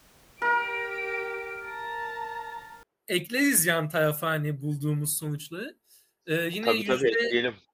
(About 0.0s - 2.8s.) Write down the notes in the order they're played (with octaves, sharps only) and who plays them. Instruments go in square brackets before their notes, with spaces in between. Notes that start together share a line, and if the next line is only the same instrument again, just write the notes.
[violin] G4 D7 [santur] A#4
[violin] A5 A#5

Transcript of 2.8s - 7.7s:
Ekleriz yan tarafa hani bulduğumuz sonuçları. Ee, yine tabii, yüzde, tabii,